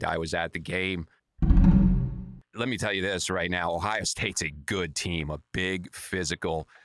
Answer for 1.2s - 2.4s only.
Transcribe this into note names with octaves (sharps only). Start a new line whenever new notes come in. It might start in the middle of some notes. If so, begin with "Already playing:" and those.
C4
C#4
F3
F#3
C3